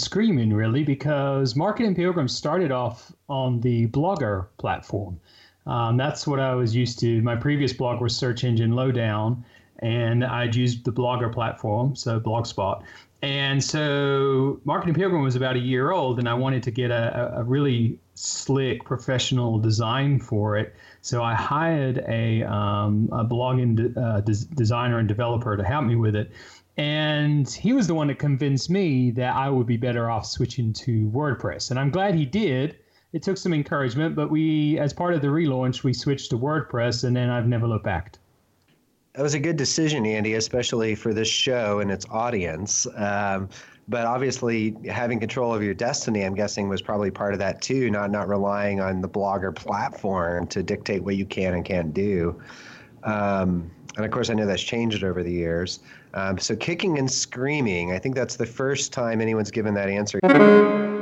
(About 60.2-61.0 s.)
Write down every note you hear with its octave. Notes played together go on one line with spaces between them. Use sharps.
F#3
C#4
D3
G#3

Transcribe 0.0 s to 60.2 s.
screaming really because Marketing Pilgrim started off on the Blogger platform. Um, that's what I was used to. My previous blog was Search Engine Lowdown, and I'd used the Blogger platform, so Blogspot. And so Marketing Pilgrim was about a year old, and I wanted to get a, a really slick professional design for it. So I hired a, um, a blogging de- uh, des- designer and developer to help me with it. And he was the one that convinced me that I would be better off switching to WordPress. And I'm glad he did. It took some encouragement, but we, as part of the relaunch, we switched to WordPress, and then I've never looked back. That was a good decision, Andy, especially for this show and its audience. Um, but obviously, having control of your destiny, I'm guessing, was probably part of that too. Not not relying on the blogger platform to dictate what you can and can't do. Um, and of course, I know that's changed over the years. Um, so, kicking and screaming, I think that's the first time anyone's given that answer